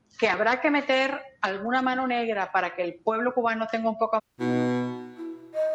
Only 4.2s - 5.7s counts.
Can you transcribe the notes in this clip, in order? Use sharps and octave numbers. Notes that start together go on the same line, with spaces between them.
B2 D#4 E4
E4
D#5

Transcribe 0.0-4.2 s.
que habrá que meter alguna mano negra para que el pueblo cubano tenga un poco